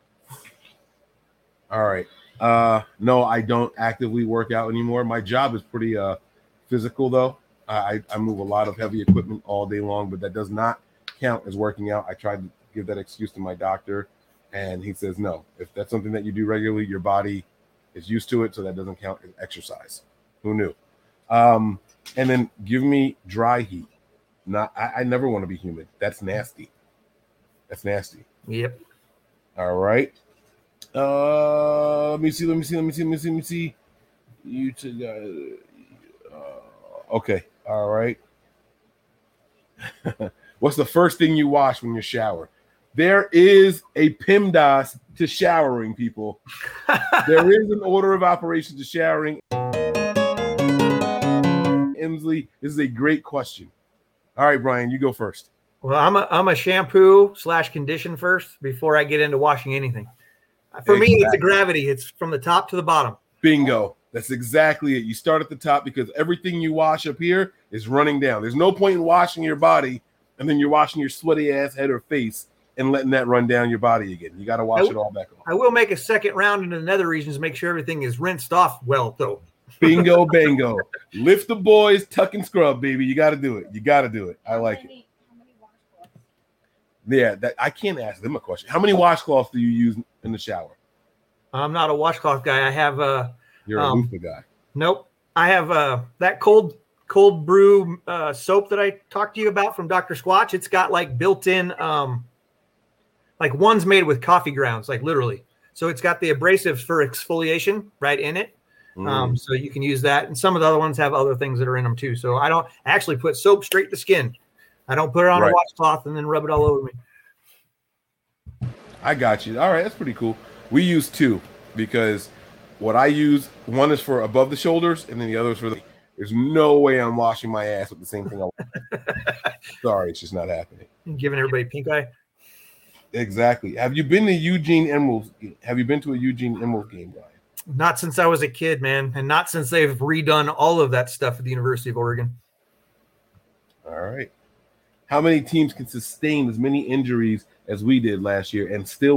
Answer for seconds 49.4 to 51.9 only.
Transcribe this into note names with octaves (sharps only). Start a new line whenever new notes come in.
B2
D#2 D#5
G#3 D#5
G#3 C#5
D#2 F5
C#3 C#5
B4
G#3 A#4
B4
B3 D#5
C#3 D#5
F3 B4
C#3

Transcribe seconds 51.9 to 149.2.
Emsley, this is a great question. All right, Brian, you go first. Well, I'm a I'm a shampoo slash condition first before I get into washing anything. For exactly. me, it's a gravity. It's from the top to the bottom. Bingo. That's exactly it. You start at the top because everything you wash up here is running down. There's no point in washing your body and then you're washing your sweaty ass head or face and letting that run down your body again. You got to wash it all back off. I will make a second round into the nether regions, make sure everything is rinsed off well, though. Bingo, bango. Lift the boys, tuck and scrub, baby. You got to do it. You got to do it. I like it. Yeah, that I can't ask them a question. How many washcloths do you use in the shower? I'm not a washcloth guy. I have a. You're a um, loofah guy. Nope. I have uh that cold cold brew uh, soap that I talked to you about from Dr. Squatch. It's got like built-in um like one's made with coffee grounds, like literally. So it's got the abrasives for exfoliation right in it. Mm. Um, so you can use that. And some of the other ones have other things that are in them too. So I don't actually put soap straight to skin. I don't put it on right. a washcloth and then rub it all over me. I got you. All right, that's pretty cool. We use two because what I use, one is for above the shoulders, and then the other is for the. There's no way I'm washing my ass with the same thing. I Sorry, it's just not happening. Giving everybody pink eye. Exactly. Have you been to Eugene Emeralds? Have you been to a Eugene Emerald game, Brian? Not since I was a kid, man, and not since they've redone all of that stuff at the University of Oregon. All right. How many teams can sustain as many injuries as we did last year and still